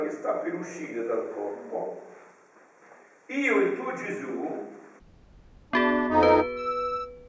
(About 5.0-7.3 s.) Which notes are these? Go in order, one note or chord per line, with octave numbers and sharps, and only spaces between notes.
B3 D4 F#4 G#4
F2 D#4
B4
E6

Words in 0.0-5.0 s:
che sta per uscire dal corpo, io il tuo Gesù